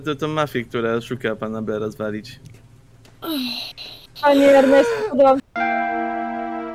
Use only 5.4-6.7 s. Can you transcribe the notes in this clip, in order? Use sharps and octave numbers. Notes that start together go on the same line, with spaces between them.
A#3 E4 F5 G5